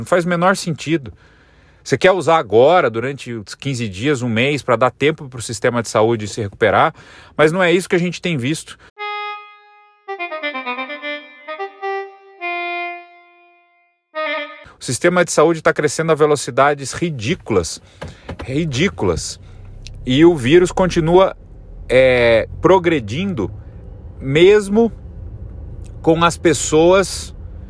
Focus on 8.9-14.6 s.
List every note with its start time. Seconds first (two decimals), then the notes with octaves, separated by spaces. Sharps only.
8.99 G#4
10.08 G4
10.19 F4
10.31 D#4
10.43 D4
10.54 C4
10.66 B3
10.78 C4
10.89 D4
11.01 D4
11.48 D#4
11.59 G4
11.82 G4
12.41 F4
14.16 D#4
14.27 D4
14.34 D#4
14.38 D4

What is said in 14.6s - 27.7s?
O sistema de saúde está crescendo a velocidades ridículas ridículas. E o vírus continua é, progredindo, mesmo com as pessoas,